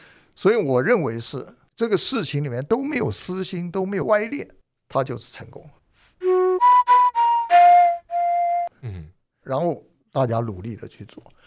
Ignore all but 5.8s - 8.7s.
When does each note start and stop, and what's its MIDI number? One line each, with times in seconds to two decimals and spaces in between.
6.23 6.57 66
6.60 6.80 83
6.88 7.08 83
7.15 7.39 82
7.51 7.89 77
8.11 8.63 77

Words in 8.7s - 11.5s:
嗯，然后大家努力的去做，